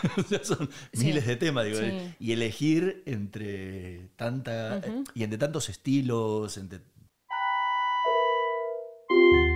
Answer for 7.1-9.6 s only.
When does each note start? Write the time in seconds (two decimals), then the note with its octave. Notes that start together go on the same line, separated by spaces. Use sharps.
7.30 G5 A#5 B5 F#6
8.05 A#4 B4 E5
9.10 C4 F4 G4 C6
9.31 D#2 F#5 A6